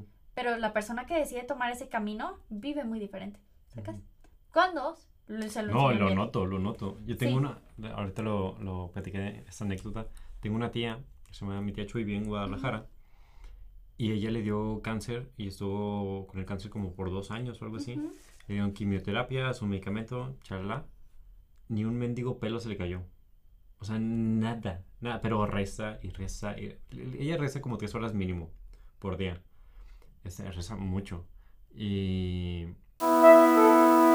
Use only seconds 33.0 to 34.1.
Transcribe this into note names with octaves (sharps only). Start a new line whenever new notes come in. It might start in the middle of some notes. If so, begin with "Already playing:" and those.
Already playing: B3 E4
E5
A4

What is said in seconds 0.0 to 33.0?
Pero la persona que decide tomar ese camino vive muy diferente, ¿sacas? Le- se lo No, lo bien. noto, lo noto. Yo tengo Sí. una, ahorita lo, lo platiqué, esta anécdota. Tengo una tía, que se llama mi tía Chuy, vive en Guadalajara. Y ella le dio cáncer y estuvo con el cáncer como por dos años o algo así. Le dieron quimioterapia, su medicamento, charla. Ni un mendigo pelo se le cayó. O sea, nada, nada. Pero reza y reza. y- ella reza como tres horas mínimo por día. Este, reza mucho. Y,